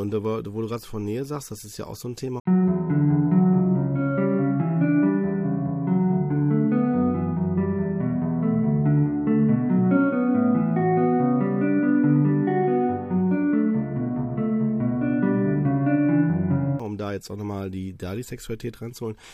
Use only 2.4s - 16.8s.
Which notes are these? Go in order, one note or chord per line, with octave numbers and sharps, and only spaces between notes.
F#3
E2
D3
E2
F#3
C#2
C#3
C#4
G3
C#3
E3
D4
G3
E2
C#3
E2
F#3
D2
D3
A3
B3
F#2
E3
F#2
G3
E2
B2
E2
A3
D2
D3
D2
A3
B2
F#3
C#4
B3
A2
E3
F#4
B3
C#3
G3
D4
B3
D3
G3
F#4
B3
G2
F#3
D4
A3
C#2
B2
C#2
A3
C#2
B2
D4
G3
D2
C#3
D4
E3
F#2
C#3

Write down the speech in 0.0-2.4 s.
Und wo, wo du gerade von Nähe sagst, das ist ja auch so ein Thema,